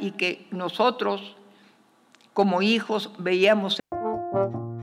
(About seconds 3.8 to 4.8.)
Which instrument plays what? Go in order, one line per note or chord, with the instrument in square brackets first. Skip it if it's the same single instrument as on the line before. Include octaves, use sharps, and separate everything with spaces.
[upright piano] F4
[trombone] A3
[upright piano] F4
[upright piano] A#2 [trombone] G3
[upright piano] A#2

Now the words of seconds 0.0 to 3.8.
y que nosotros como hijos veíamos